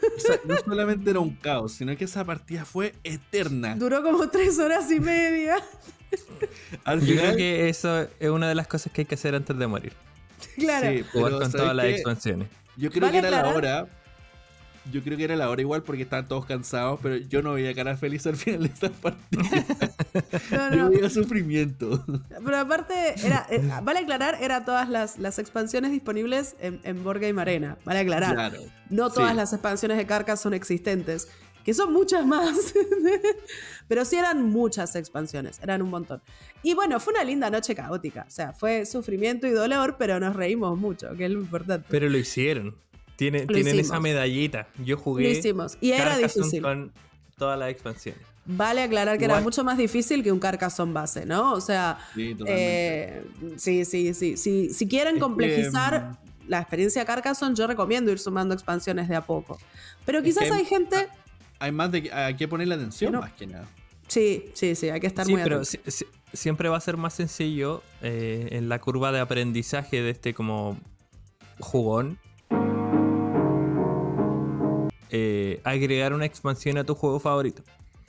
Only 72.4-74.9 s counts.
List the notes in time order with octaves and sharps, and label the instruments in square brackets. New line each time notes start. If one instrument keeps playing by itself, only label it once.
[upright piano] G#2 D#3 A#3 C#4
G#2 D#3 A#3 C#4
D#2 C#3 F#3 D#4
D#2 C#3 F#3 D#4
D#2 C#3 G#3 D#4
D#2 C#3 G#3 D#4